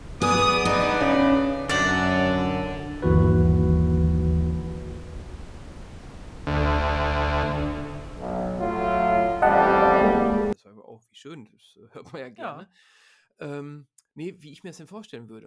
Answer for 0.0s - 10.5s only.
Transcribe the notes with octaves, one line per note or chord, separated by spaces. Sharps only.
B3 G#4 D5 D#6
D4 D#4 B4 D5
C#3
F#2 D3 D5 F#5
G1 D#2 E3 F#4 B4
D2
B1
A2 F#3 F4
A1 F2 G3 D#5 F#5 A5
G#3 A#3